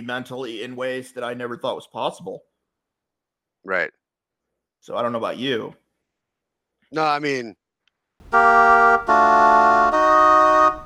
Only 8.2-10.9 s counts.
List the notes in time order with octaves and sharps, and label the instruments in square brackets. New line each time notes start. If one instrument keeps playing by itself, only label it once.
[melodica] A#3 G4 A#4
A3 D4 F4 F#4
D#4 F#4 D#5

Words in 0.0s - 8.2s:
mentally in ways that i never thought was possible Right. so i don't know about you No, I mean